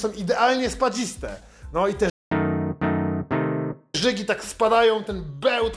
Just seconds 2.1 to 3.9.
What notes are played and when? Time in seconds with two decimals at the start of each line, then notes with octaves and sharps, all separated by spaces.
2.31 F#2 D#3 A3 D#4
2.81 F#2 D#3 A3 D#4
3.31 C3 D#3 A3 D#4